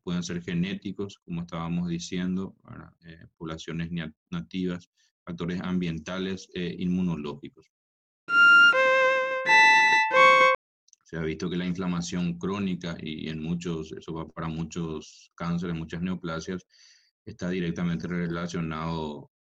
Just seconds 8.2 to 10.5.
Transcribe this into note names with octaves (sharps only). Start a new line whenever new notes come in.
F6
C5
A5 B6
C5 C#6